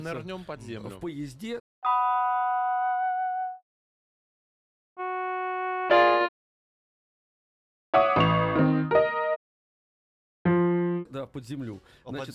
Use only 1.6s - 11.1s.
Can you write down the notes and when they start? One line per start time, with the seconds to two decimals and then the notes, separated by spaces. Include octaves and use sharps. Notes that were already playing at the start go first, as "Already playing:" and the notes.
1.85 F#5 B5 D#6
4.99 F#4
5.91 F4 G#4 A#4 D5
7.94 C#5 E5 F#5 D6 D#6
8.16 A1 C#6 F7
8.55 D#3 C4
8.91 A#4 D#5
10.45 F3